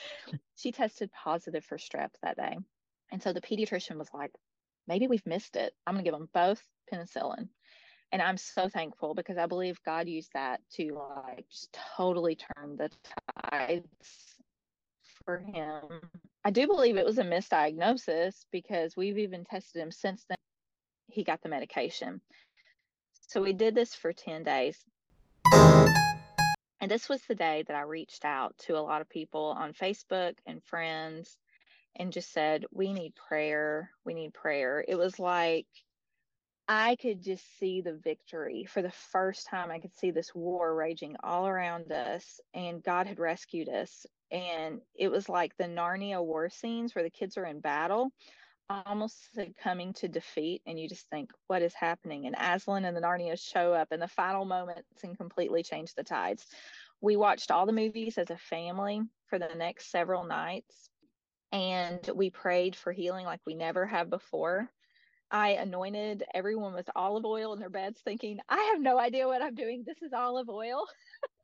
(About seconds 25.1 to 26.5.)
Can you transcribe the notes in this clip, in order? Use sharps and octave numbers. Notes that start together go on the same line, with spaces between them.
B5
E2 C3 D#3 G#3 C4 A#5
A5
G#5
G#5